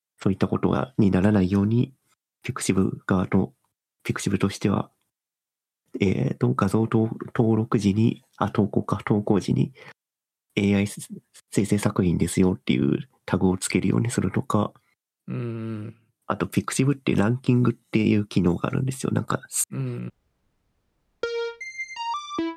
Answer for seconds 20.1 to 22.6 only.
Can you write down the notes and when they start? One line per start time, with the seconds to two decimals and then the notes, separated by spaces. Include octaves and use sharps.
21.23 A#4
21.61 C7
21.96 A#5
22.14 D6
22.38 E4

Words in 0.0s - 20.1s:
そういったことが、にならないように、ピクシブ側と、ピクシブとしては、えっ、と、画像登登録時に、あ、投稿か、投稿時に、AI 生成作品ですよっていうタグをつけるようにするとか、うん。あと、ピクシブってランキングっていう機能があるんですよ。なんか、うん。